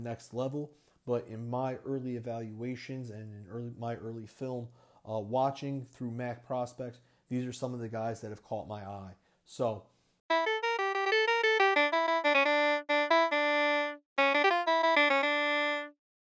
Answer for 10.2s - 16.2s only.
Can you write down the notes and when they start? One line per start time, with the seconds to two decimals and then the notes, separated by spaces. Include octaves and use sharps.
10.30 E4
10.46 A4
10.63 A#4
10.79 G4
10.95 G4
11.06 G4
11.12 A4
11.27 A#4
11.44 A4
11.60 G4
11.76 D4
11.92 E4
12.08 E4
12.24 D4
12.34 C#4
12.45 D4
12.89 D4
13.10 E4
13.32 D4
14.18 C#4
14.34 D4
14.44 G4
14.50 F4
14.67 E4
14.83 E4
14.96 D4
15.10 C#4
15.23 D4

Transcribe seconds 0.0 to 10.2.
next level. But in my early evaluations and in early, my early film uh, watching through Mac prospects, these are some of the guys that have caught my eye. So